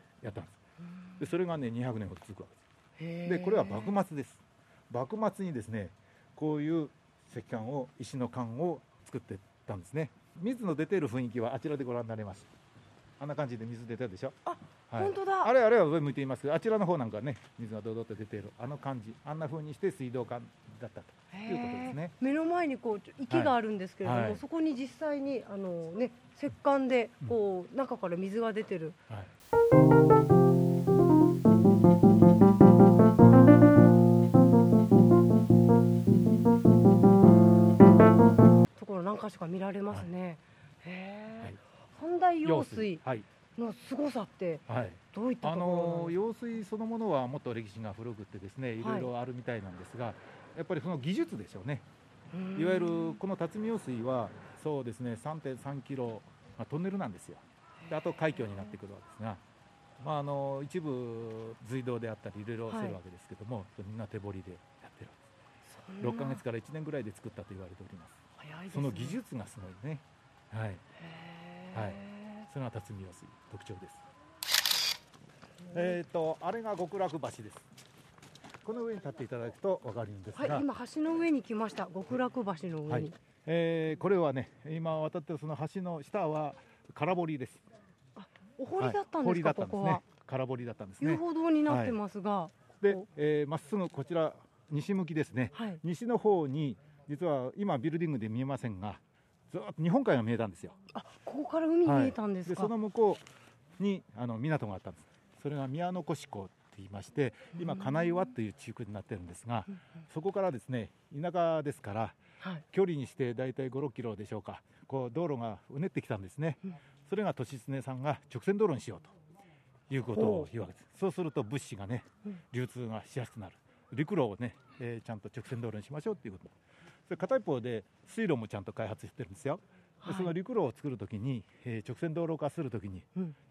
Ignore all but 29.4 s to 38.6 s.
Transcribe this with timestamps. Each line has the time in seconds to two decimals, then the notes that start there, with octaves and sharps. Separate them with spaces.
29.53 A#4
29.72 C3 D#3 C5
29.91 A#4
30.10 A4
30.30 C3 F3 G4
30.87 C3 F3 G4
30.99 F4
31.09 D#4
31.21 F4
31.45 A2 F3 A3
31.64 G3
31.84 F3
32.03 A2 F3 G3
32.22 F3
32.41 G3
32.61 F3 G3
32.64 A#2
32.79 G3
32.99 A3
33.19 A#2 F3 A#3
33.33 C4
33.47 D4
33.62 D4
33.76 A#2 F3
34.33 A#2 F3 C4
34.53 A#3
34.72 A3
34.91 A#2 F3 G3
35.11 F4
35.30 A3
35.50 A#2 F3
35.69 A#3
36.07 A#2 G3
36.11 F3
36.26 A3
36.45 A#3
36.65 A#2 F3 A3
36.85 G3
37.03 G3
37.23 A2 F3
37.80 A2 F3 G3
38.00 A3
38.19 A#3
38.38 A#2 A3
38.42 F3